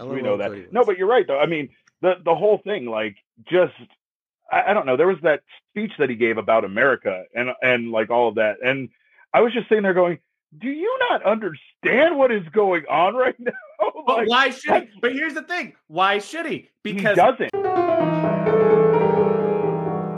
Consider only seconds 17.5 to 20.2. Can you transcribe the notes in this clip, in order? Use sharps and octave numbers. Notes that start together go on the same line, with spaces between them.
G4
F#4
F4
E4
E3 D#4
G2 E4
G2 A4
G#4
E3 A4
G2 A#4
G4
G#4
G2 A4
G2 G#4
E3 G4
G2 F#4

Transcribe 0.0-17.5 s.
LOL, we know that. No, but you're right though. I mean, the the whole thing, like, just I, I don't know. There was that speech that he gave about America and and like all of that, and I was just sitting there going, "Do you not understand what is going on right now?" But why should he? But here's the thing: why should he? Because doesn't.